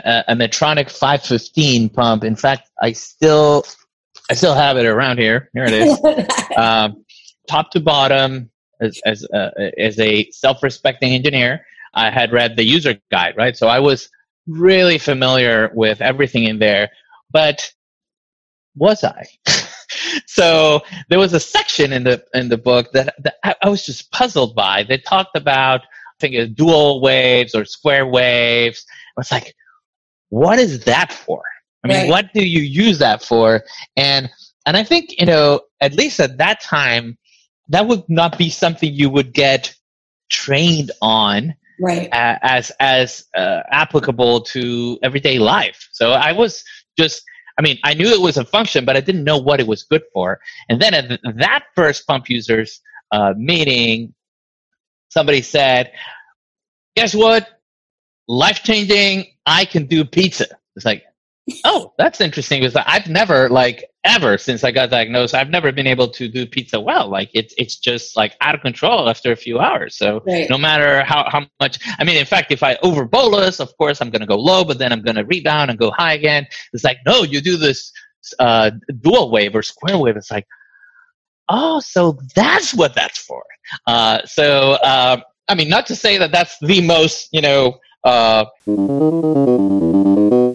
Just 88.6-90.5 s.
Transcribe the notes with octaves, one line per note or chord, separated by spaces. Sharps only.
G#2
G2
C#3
D#3
E3
D#3
C#3
B2
G2
G2
E2
G2
G2
G#2
B2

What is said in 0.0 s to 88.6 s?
a, a, Medtronic 515 pump. In fact, I still I still have it around here. Here it is, um, top to bottom. As as, uh, as a self-respecting engineer, I had read the user guide, right? So I was really familiar with everything in there. But was I? so there was a section in the in the book that, that I, I was just puzzled by. They talked about think of dual waves or square waves. It's like, what is that for? I mean, right. what do you use that for? And and I think you know, at least at that time, that would not be something you would get trained on, right? As as uh, applicable to everyday life. So I was just. I mean, I knew it was a function, but I didn't know what it was good for. And then at that first pump users uh, meeting, somebody said, guess what? Life changing. I can do pizza. It's like, oh, that's interesting because I've never like ever since I got diagnosed, I've never been able to do pizza well. Like it's it's just like out of control after a few hours. So right. no matter how, how much I mean, in fact, if I over bolus, of course I'm gonna go low, but then I'm gonna rebound and go high again. It's like, no, you do this uh, dual wave or square wave. It's like, oh, so that's what that's for. Uh, so uh, I mean, not to say that that's the most, you know, uh,